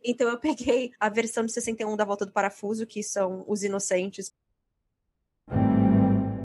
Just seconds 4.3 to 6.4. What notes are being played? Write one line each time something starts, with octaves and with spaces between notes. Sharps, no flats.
G#1 A2 E3 G3 A3 C4